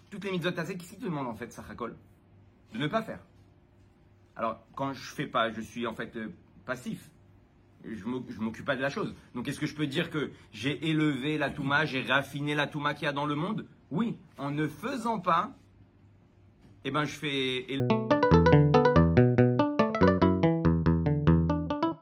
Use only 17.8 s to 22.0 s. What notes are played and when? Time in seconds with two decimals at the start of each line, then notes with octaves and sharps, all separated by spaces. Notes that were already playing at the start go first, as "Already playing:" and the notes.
Already playing: B2
17.90 A3
18.11 D4 D5
18.23 B4
18.31 E2 A4
18.46 B4
18.53 D3
18.74 B3 A4
18.85 B4
18.96 E2 D5
19.17 B2
19.38 B2
19.59 D4
19.79 A3 D5
19.95 E5
20.01 F#2 B4
20.08 D5
20.22 F#2 E4
20.43 E3
20.65 E2
20.86 E2
21.06 D3
21.27 E2
21.50 D4
21.70 D4
21.83 E4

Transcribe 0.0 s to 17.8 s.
Toutes les mitzvot tassées, qu'est-ce qu'il te demande en fait, Sachakol De ne pas faire. Alors, quand je fais pas, je suis en fait euh, passif. Je m'oc- je m'occupe pas de la chose. Donc, est-ce que je peux dire que j'ai élevé la Touma, j'ai raffiné la Touma qu'il y a dans le monde? Oui, en ne faisant pas eh ben je fais,